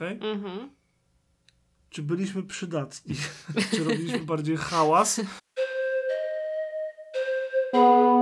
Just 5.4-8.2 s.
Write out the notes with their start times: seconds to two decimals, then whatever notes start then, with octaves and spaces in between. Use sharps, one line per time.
5.57 C5
6.09 D#5
7.14 C5
7.73 B3 G#4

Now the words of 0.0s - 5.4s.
Mhm. czy byliśmy przydatni? czy robiliśmy bardziej hałas,